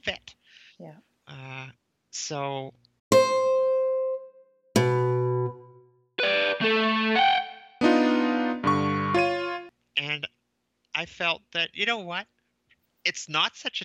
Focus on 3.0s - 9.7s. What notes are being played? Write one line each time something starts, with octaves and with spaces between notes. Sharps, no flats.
C5
B2
B4 D5
A3 A4
F#5 G5
B3 D4 D#4 F4
G2 D3 C#6
F4 C#5 D#7